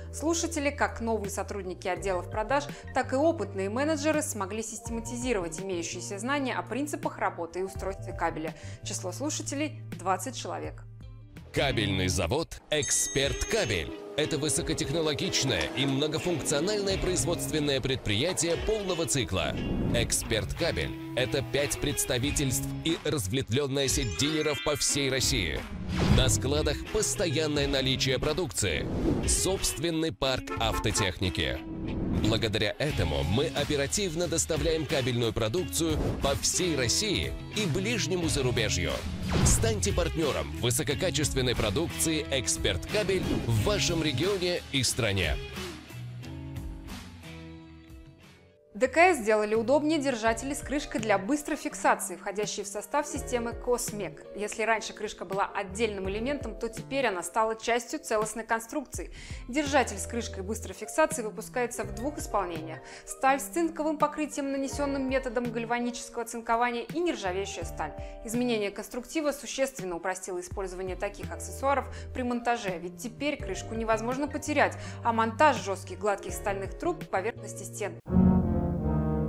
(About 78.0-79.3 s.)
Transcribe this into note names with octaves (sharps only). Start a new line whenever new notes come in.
F1 D#2 F#3
D2 F3
D2 D#3